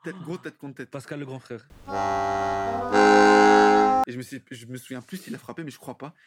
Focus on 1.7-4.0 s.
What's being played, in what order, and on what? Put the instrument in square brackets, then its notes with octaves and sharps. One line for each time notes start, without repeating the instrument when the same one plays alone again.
[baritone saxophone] G2 [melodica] C#4
[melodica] C#4
A#3
C4
B3
[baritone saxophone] G#2 [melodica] C4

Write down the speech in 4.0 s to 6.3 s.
Et je me, suis- je me souviens plus s'il l'a frappé, mais je crois pas.